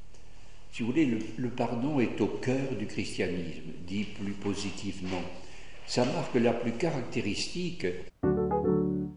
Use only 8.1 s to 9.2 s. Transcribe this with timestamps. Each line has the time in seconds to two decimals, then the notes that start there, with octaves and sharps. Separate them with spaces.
8.23 D2 D3 F#3 D4 F#4
8.37 F#4 A4
8.50 G#4 B4
8.63 D2 D3 F#3 F#4 A4